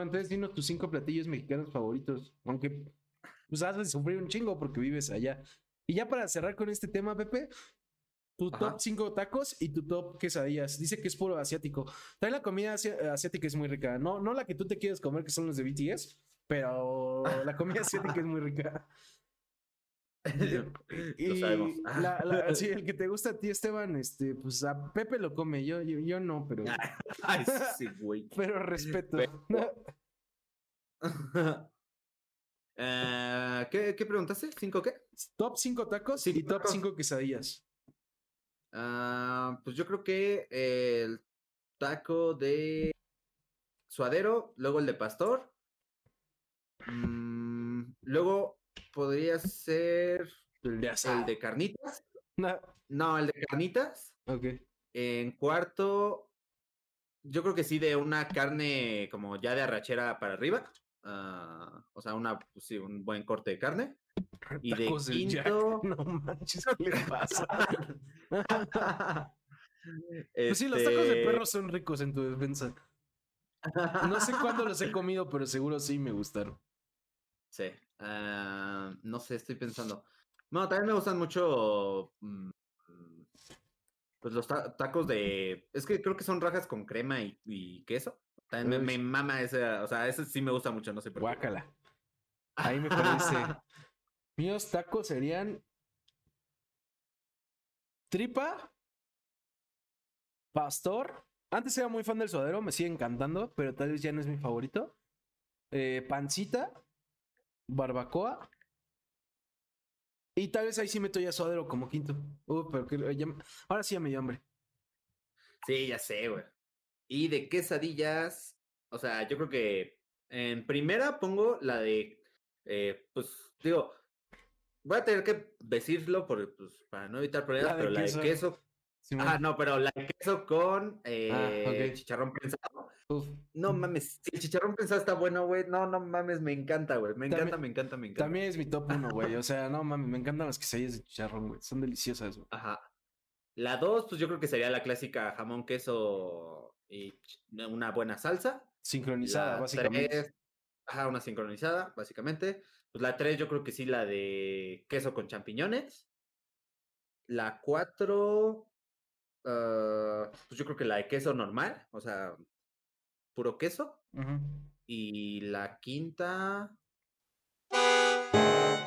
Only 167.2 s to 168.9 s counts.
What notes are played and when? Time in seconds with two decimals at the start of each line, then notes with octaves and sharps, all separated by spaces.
167.73 B3 G4 G#4 B4 F#5
168.34 B2 D3 D#3 A3 C4 G#4 F#5